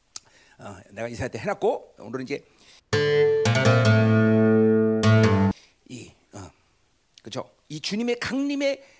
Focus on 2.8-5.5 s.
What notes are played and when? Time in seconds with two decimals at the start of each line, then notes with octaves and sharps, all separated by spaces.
2.93 D3
3.45 A#2
3.55 C3
3.65 A#2
3.85 A2
5.03 A2
5.23 G2